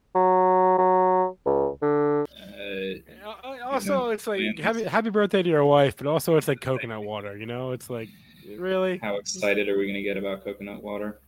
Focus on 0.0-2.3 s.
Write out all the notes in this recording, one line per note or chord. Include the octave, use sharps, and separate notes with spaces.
F#3
F#3
C#2
D3